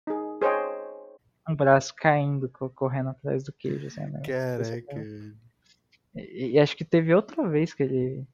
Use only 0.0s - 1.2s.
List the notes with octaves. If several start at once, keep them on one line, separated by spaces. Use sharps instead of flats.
D#4 G#4
G#4 C5 C#5 D#5 G5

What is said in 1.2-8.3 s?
um braço caindo, co- correndo atrás do queijo. Assim, né? Caraca. E, e acho que teve outra vez que ele,